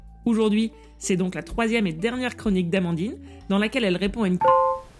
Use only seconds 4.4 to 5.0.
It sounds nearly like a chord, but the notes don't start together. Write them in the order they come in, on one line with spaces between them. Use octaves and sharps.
A5 C5 C6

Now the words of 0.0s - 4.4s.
Aujourd'hui, c'est donc la troisième et dernière chronique d'Amandine dans laquelle elle répond à une